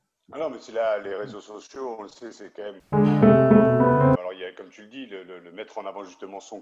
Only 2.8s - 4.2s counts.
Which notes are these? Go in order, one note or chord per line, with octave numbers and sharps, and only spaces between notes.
D3 G#3
C3 A3
C3 A3
B2
C3 B3
C#3
C4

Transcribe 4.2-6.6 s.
Alors, il y a, comme tu le dis, le, le, mettre en avant justement son